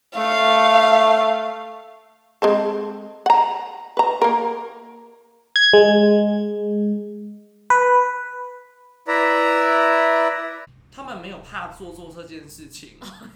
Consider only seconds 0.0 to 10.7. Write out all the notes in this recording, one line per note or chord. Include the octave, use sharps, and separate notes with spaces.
A3 F5
G#3 C4 A4
F#5 A#5
B4 A#5
A#3 A#4
G#6
G#3
B4
E4 B4 D5 E5 A#5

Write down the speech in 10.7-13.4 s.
他们没有怕做错这件事情，哦，